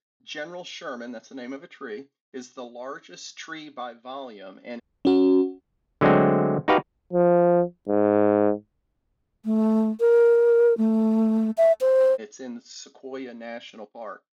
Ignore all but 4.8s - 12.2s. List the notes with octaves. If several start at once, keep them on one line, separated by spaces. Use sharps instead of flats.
C#4 F#4
D3 F#3 G#3 A3 C4
D#4 F#4 G4 B4 F5
F3
G#2
A3
A#4
A3
E5
C5